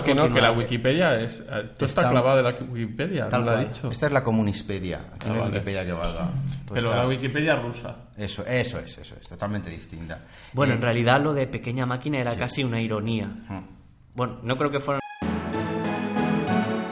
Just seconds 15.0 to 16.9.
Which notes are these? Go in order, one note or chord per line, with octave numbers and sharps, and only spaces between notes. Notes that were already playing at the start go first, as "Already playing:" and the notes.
Already playing: G#5
E2 D3 F#3 A3
G#2 E3 A3 A5
G#2 G#3 B3 G#5
E2 D3 G#3 B3 G#5
A2 F#3 A3 F#5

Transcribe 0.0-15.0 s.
no, que no, que la Wikipedia es. Esto está, clavado en la Wikipedia, tal lo ha dicho. Esta es la Comunispedia, ah, la Wikipedia que valga. Pues Pero la Wikipedia rusa. Eso, eso es, eso es, totalmente distinta. Bueno, en eh, realidad lo de pequeña máquina era casi una ironía. Bueno, no creo que fuera